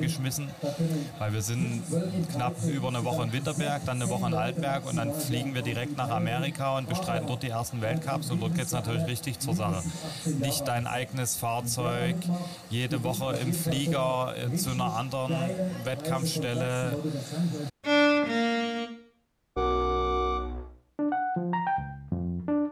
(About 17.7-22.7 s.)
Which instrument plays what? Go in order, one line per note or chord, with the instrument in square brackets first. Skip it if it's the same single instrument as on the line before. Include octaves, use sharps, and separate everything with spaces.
[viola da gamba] D4
A#3
[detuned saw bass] B1 [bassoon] F#2 [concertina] F#5 D6
[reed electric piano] D4
F#5
F3
A#5
G5
C#2
F2
D4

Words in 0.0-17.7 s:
geschmissen, weil wir sind knapp über eine Woche in Winterberg, dann eine Woche in Altberg und dann fliegen wir direkt nach Amerika und bestreiten dort die ersten Weltcups und dort geht es natürlich richtig zur Sache. Nicht dein eigenes Fahrzeug, jede Woche im Flieger äh, zu einer anderen Wettkampfstelle.